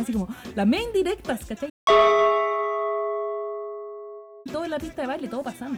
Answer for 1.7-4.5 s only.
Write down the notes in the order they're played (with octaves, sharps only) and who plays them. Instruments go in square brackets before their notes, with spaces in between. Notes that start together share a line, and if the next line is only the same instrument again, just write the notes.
[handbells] G#4 E5 C#6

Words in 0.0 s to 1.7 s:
Así como las main directas, ¿cachai?